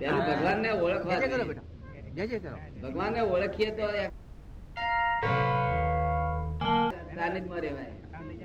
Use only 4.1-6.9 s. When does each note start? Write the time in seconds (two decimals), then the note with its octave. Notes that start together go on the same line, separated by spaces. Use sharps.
4.77 F5 A#5
5.23 A2 C3 F#3 A4 B4 C#5 F5
5.67 D#2 D#3
6.61 D3 F#3 A#3 G#5 A5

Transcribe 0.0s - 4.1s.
ભગવાનને ઓળખવા જોઈએ. કરો ભગવાનને ઓળખીએ તો